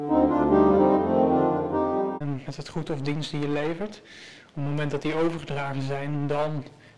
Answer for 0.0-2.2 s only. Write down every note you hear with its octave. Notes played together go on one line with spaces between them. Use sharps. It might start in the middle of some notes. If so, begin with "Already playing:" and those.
Already playing: D3
D2 C4 D#4
D2 D4 F4
G3 D#4 G4
F2 F4
C4 D#4
F2
A3 C4
D#3
D3 D4 F4
F2
F2 D#4 G4
G3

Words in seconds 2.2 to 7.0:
met het goed of dienst die je levert. Op het moment dat die overgedragen zijn, dan